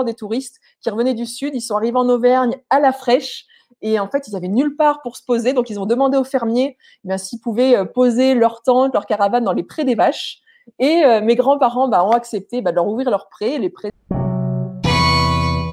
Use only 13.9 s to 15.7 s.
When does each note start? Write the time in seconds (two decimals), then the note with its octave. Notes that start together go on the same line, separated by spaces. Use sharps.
14.11 C3 F#3
14.84 E2 C3 E3 B4 C#6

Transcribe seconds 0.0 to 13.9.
des touristes qui revenaient du sud. Ils sont arrivés en Auvergne à la fraîche. Et en fait, ils avaient nulle part pour se poser. Donc, ils ont demandé aux fermiers eh s'ils pouvaient euh, poser leur tente, leur caravane dans les prés des vaches. Et euh, mes grands-parents bah, ont accepté bah, de leur ouvrir leurs prés, les prés